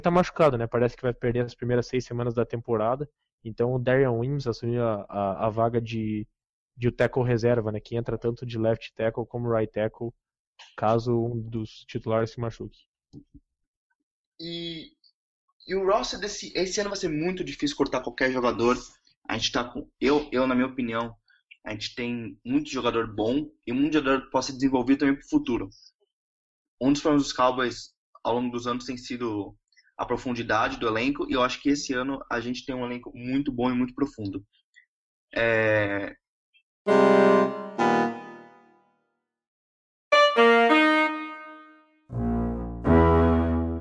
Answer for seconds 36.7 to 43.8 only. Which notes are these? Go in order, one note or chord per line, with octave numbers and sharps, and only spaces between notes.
C3 G3 G#3 F4
A#2 D#3 G3 B3
D5
A#3
D#4
A#1
E2